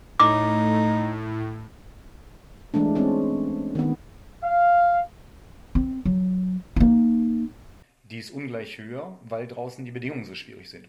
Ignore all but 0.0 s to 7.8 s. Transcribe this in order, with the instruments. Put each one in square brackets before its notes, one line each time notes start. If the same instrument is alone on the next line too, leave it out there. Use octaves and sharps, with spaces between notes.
[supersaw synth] A2 [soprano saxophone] D#4 [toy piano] D6
[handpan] E3 G#3 A3 D4
G#3 C4 C#4
D#3 B3
[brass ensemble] F5
[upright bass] C4
F#3
A#3 D#4